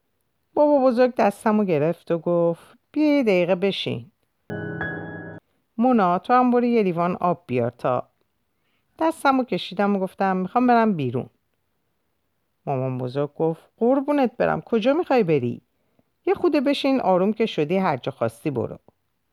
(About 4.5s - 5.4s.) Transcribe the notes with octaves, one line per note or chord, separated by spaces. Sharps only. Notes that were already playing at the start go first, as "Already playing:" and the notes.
Already playing: G#2 E3 G#3 F#6 G#6
G#6